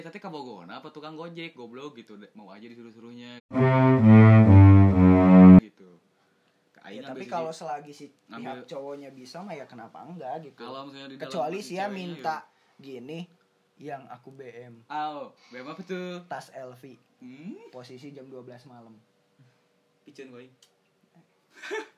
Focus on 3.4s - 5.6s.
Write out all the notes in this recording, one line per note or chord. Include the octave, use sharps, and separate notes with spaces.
C3
A2
G2
F#2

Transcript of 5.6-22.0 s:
gitu Ya, tapi kalau selagi si pihak ngambil- cowoknya bisa mah ya kenapa enggak gitu. Kalau misalnya di dalam Kecuali si sih ya minta gini yang aku BM Aw, BM apa tuh? tas LV Hmm? posisi jam 12 malam. Picen gue.